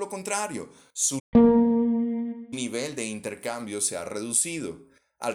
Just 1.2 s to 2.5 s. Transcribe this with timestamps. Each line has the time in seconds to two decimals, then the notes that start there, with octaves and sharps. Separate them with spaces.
1.35 A#3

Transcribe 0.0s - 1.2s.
lo contrario. Su